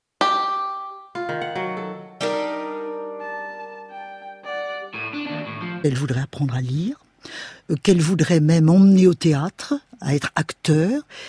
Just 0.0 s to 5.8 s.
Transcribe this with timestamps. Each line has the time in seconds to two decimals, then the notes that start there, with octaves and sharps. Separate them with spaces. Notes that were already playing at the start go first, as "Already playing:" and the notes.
0.21 G4
1.15 F4
1.29 D#3
1.41 F#5
1.55 F#3
1.77 A4
2.21 G3 D4 D#4 A#4
3.20 A5
3.90 G5
4.44 D5 F#5
4.94 A2
5.13 D4
5.26 D#2 D4
5.46 A2
5.61 F3